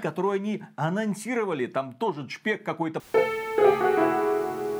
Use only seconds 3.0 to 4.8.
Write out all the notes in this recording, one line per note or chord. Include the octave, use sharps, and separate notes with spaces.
A4
G#4
G4
F#4
E4